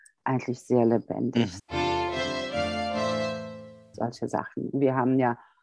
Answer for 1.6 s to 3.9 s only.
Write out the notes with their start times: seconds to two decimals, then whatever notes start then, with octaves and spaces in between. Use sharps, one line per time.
1.71 E2 C3 G3 D4 F4 A4
2.12 F2 D3 G3 C4 C5 E5
2.53 F2 D3 A3 D4 D5 F5
2.94 A2 E3 A3 D4 C5 E5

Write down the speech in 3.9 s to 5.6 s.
solche Sachen. Wir haben ja